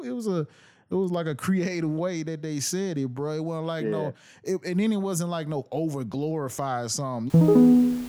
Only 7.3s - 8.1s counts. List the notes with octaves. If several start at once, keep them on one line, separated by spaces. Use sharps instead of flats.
E3
D#4
G#4
B3